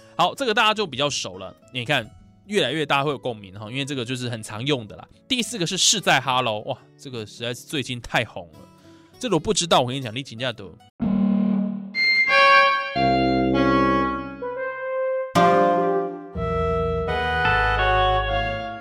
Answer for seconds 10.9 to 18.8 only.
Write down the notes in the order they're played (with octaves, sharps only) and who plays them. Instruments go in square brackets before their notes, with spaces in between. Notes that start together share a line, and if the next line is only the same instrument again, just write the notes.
[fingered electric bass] G3 A3 A#3
[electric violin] C7
C#5 G5
[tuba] C2 [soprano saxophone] F5
[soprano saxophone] C#4
[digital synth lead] B4
C5
[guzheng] F3 D4 F4 [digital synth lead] G3
[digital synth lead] G4
[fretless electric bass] A#1 E2 F#3 [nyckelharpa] A#4 E5
[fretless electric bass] D#2 [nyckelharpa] G#4 [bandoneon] B4 D#5 F#5
[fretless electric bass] G#1 [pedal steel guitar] A4
[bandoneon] F#4 F#5 [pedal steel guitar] C#5
[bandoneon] A2 [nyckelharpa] F5